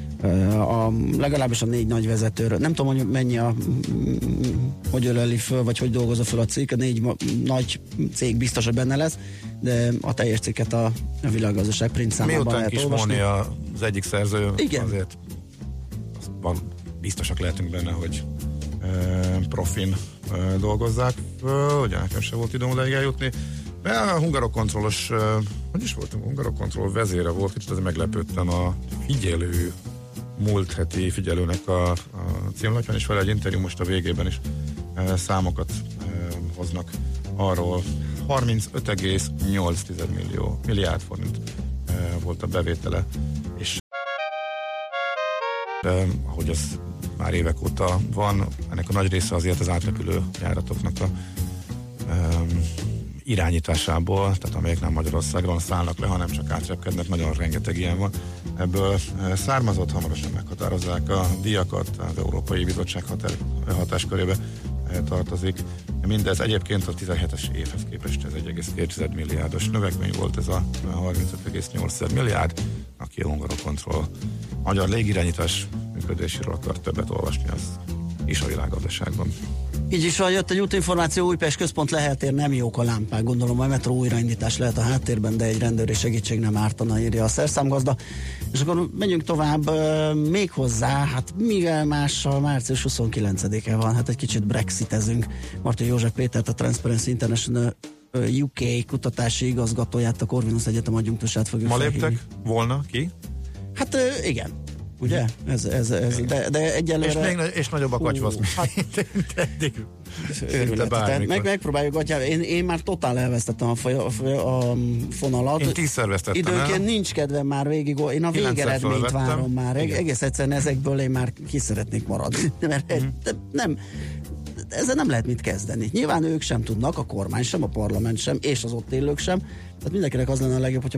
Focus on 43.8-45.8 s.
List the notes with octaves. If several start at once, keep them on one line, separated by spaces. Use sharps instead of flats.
C#5 F5
C#5 F5
D#5 G5
D#5 G5
C#5 F5
C5 D#5
A#4 C#5
G4 A#4